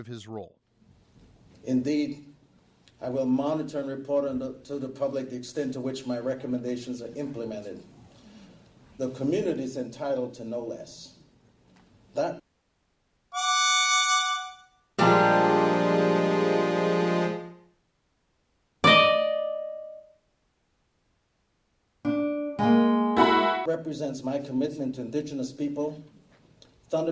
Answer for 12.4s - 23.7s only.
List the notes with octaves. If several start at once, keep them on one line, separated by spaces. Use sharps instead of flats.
F#5 D6
A#2 F3 G3 G#3 D4
D5 D#5
D4
G#3 A#3
E4 F#4 B5